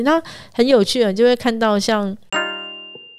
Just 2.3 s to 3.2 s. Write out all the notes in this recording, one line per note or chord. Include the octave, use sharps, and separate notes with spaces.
G3 D#4 F4 F7